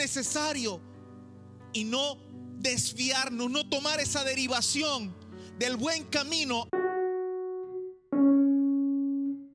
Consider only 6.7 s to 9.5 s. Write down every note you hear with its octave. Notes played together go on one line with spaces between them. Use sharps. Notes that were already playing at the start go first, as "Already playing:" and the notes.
F#4
C#4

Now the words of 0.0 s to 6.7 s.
necesario y no desviarnos, no tomar esa derivación del buen camino